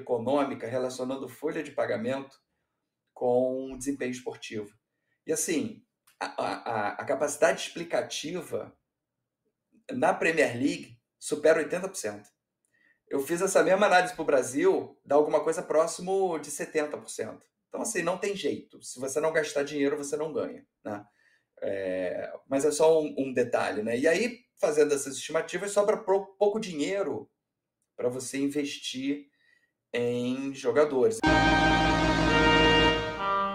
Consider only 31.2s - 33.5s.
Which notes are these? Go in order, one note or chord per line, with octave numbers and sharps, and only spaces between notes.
A1 D#4 G5
A#4
G3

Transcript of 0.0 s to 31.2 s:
econômica relacionando folha de pagamento com desempenho esportivo. E assim, a, a, a capacidade explicativa na Premier League supera 80% eu fiz essa mesma análise para o Brasil, dá alguma coisa próximo de 70%. Então, assim, não tem jeito. Se você não gastar dinheiro, você não ganha. Né? É, mas é só um, um, detalhe. Né? E aí, fazendo essas estimativas, sobra pouco dinheiro para você investir em jogadores.